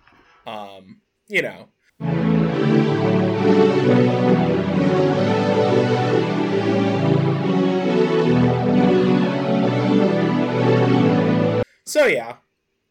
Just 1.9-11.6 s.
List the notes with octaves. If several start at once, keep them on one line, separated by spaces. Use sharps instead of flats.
E2 C#3 E3 A3
D3 A3 E4 G4
A2 F#3 A3
C#3 G3 D4 F#4 A4
B2 F#3 B3
F#2 E3 G3
E2 D3 F#3 C#4 F#4
A2 G3 B3 D4 A4
B2 G3 B3 F#4 A4
E3 G3 D4
A2 G3 C#4 G4
C#3 E3 G3
F#3 C#4 F#4
E3 B3 F#4 A4
E2 B2 G3
C#3 F#3 B3 D4 F#4
F#3 A3 C#4
B2 G3 D4 A4
E3 B3 D4
B2 G3 C#4 F#4 A4
A2 E3 B3 D4